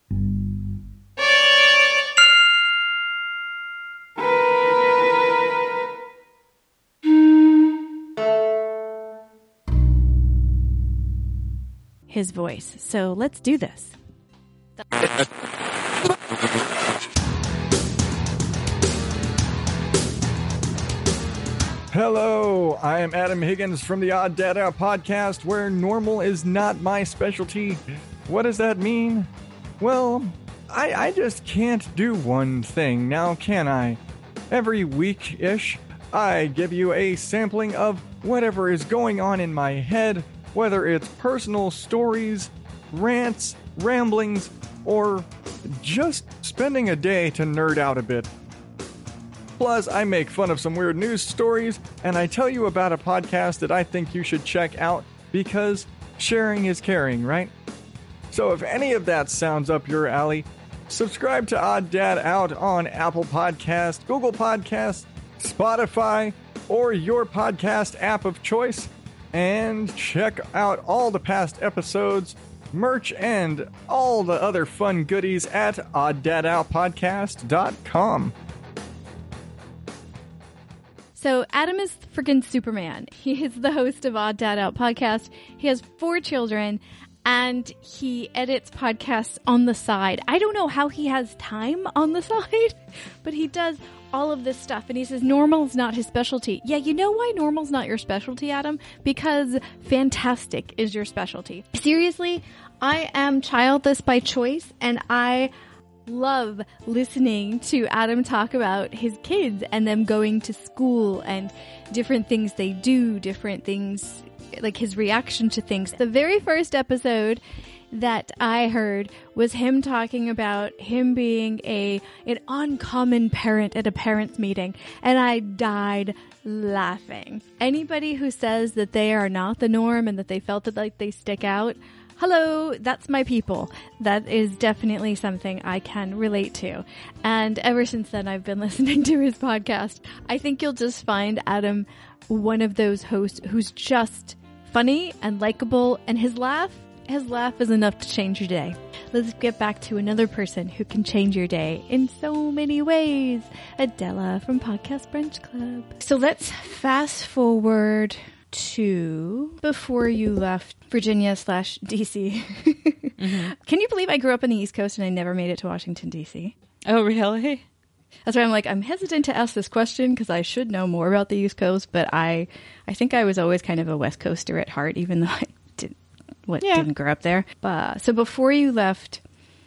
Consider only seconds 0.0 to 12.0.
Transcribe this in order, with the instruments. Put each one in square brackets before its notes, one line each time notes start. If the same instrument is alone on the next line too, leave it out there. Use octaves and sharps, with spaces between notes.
[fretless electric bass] G1
[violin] C#5 D5
[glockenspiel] F6 C7 F7
[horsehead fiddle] A#4 B4
[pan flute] D#4
[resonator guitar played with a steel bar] A3
[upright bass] B1 G2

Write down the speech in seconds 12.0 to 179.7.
his voice. So let's do this. Hello, I am Adam Higgins from the Odd Out podcast, where normal is not my specialty. What does that mean? Well, I, I just can't do one thing now, can I? Every week ish, I give you a sampling of whatever is going on in my head, whether it's personal stories, rants, ramblings, or just spending a day to nerd out a bit. Plus, I make fun of some weird news stories, and I tell you about a podcast that I think you should check out because sharing is caring, right? So if any of that sounds up your alley, subscribe to Odd Dad Out on Apple Podcast, Google Podcast, Spotify, or your podcast app of choice, and check out all the past episodes, merch, and all the other fun goodies at oddadoutpodcast.com. So Adam is freaking Superman. He is the host of Odd Dad Out podcast. He has four children and he edits podcasts on the side. I don't know how he has time on the side, but he does all of this stuff and he says normal's not his specialty. Yeah, you know why normal's not your specialty, Adam? Because fantastic is your specialty. Seriously, I am childless by choice and I love listening to Adam talk about his kids and them going to school and different things they do, different things, like his reaction to things. The very first episode that I heard was him talking about him being a an uncommon parent at a parents meeting and I died laughing. Anybody who says that they are not the norm and that they felt that like they stick out, hello, that's my people. That is definitely something I can relate to. And ever since then, I've been listening to his podcast. I think you'll just find Adam one of those hosts who's just funny and likable, and his laugh, his laugh is enough to change your day. Let's get back to another person who can change your day in so many ways. Adela from Podcast Brunch Club. So let's fast forward to before you left Virginia slash DC. Mm-hmm. Can you believe I grew up in the East Coast and I never made it to Washington DC? oh really That's why I'm like I'm hesitant to ask this question because I should know more about the East Coast, but I I think I was always kind of a West Coaster at heart, even though I did what Yeah. didn't grow up there. But so before you left